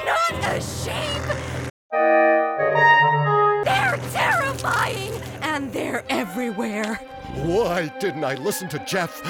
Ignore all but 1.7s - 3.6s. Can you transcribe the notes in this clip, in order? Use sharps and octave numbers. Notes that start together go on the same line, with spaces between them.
A#3 E4 D5 D#5 F#5 G5
G2 D3 G#4 C#5 D#5
A#5
D3
G#4